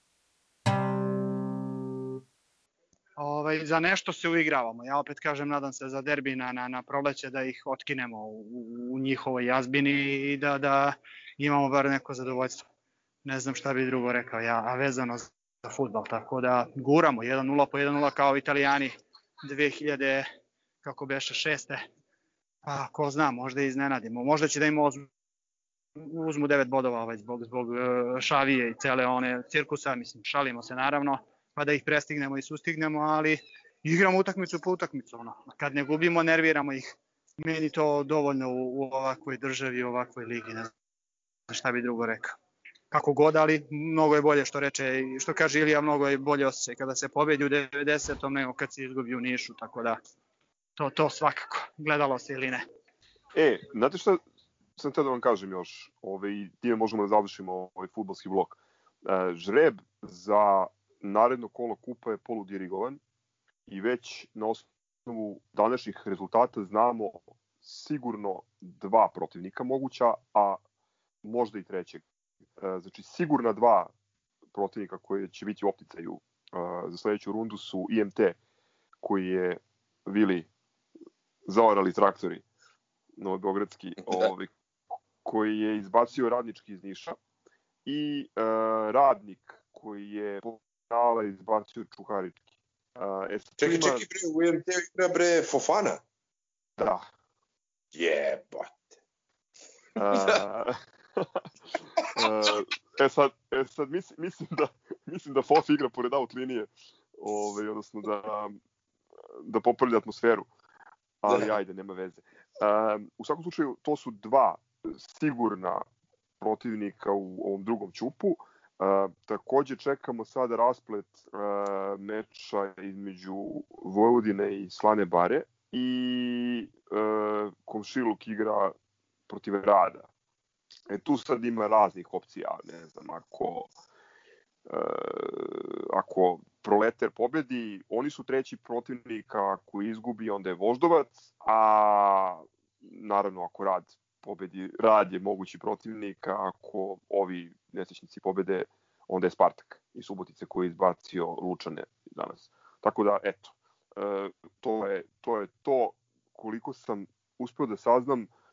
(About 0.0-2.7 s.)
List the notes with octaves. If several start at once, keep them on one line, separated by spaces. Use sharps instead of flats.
C3 G3